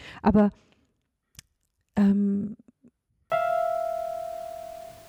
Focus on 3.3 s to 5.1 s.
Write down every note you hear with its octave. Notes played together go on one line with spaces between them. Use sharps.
E5 F5